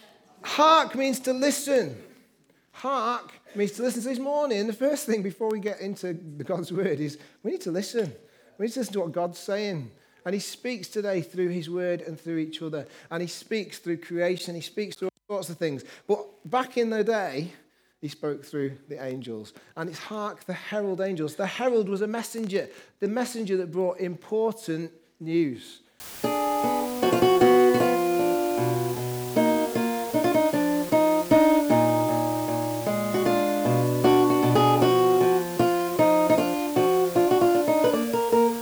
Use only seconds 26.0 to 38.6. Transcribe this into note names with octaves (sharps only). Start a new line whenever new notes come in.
D4 G#4
B3
F3 F#4
F4
F#4
B3 F#4
F#4
F3 F4
D4
B2
B2
A#3 D#4
A#3 F4
D4 D#4
F4
D#4
F3 D4
F3 D#4
D4 D#4
A#2 D#4
A#2
A#2
G#3
F#4
D4 F4
B2
D4 F#4
F#4
B2
G#4
F3 F#4
F3
F3 F4
F3 D#4
D#4
D4 F4
F3 F#4
D4 F4
F#4
F4
D4
D#4
B4
A#3 D5
A#4
A#3 A#4